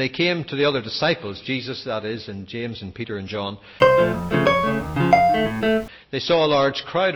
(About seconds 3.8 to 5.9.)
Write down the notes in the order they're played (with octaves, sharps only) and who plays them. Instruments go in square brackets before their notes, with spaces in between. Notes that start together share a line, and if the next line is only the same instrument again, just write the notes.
[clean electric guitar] C2 C5
A#2 F3 A3
F2
C#3 F3 A3
F2 C#5
C#3 A3
D#2
C#3 F3
F2 F5
D#3
A3
A2
A3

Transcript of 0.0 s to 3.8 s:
they came to the other disciples, Jesus that is, and James and Peter and John,